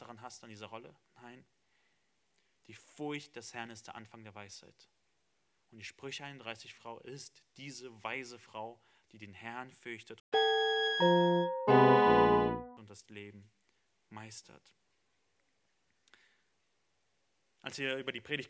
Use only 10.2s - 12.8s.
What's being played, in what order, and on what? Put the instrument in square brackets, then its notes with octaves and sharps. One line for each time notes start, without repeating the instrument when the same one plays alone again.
[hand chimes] A4 G5 [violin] G#6
[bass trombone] F3 [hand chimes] C5 A#5
[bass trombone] C3 [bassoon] G#3 [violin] B3 B4
[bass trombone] A#1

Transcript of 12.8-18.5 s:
und das Leben meistert. Als wir über die Predigt